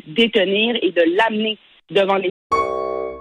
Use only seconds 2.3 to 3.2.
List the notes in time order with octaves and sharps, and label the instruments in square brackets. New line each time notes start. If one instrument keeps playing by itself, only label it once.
[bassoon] C2 [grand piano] C#6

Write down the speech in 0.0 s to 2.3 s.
détenir et de l'amener devant les